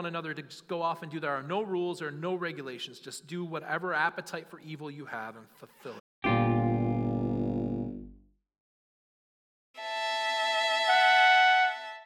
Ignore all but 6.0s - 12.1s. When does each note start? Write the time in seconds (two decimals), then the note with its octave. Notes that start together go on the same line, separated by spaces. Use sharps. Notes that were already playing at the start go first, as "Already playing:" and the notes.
6.24 G1 A#2 F4 G4
9.81 E5 A5
10.89 F#5